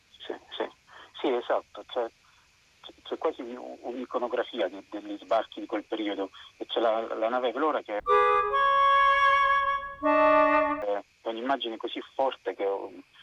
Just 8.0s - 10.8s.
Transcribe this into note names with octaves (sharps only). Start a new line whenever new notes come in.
G#4 B4 D6 D#6
C#5 C6 C#6
D4 D#5 A5 C#6